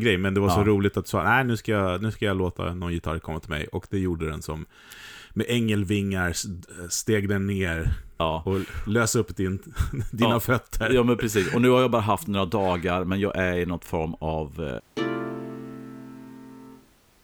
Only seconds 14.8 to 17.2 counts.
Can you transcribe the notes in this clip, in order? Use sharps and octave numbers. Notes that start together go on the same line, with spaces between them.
C3 A3 E4 F4 A4 D5